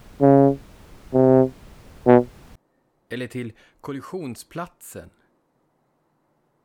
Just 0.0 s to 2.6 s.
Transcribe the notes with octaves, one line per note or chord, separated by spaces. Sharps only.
C#3
C3
B2